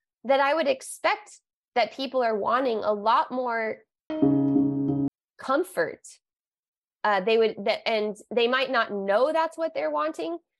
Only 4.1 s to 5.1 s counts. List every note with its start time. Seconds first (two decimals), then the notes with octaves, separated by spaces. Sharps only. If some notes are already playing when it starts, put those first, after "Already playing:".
Already playing: D#4
4.22 C#3
4.55 C#3
4.88 C#3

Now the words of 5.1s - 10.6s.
comfort uh, they would that and they might not know that's what they're wanting